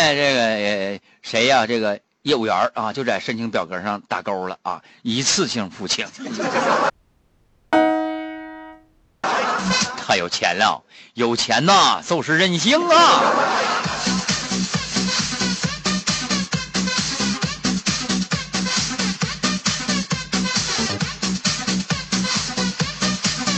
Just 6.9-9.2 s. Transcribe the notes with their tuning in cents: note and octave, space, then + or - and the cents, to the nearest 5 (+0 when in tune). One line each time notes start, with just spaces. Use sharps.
D#4 +25 F#5 +0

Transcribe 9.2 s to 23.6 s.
太有钱了，有钱呐，就是任性啊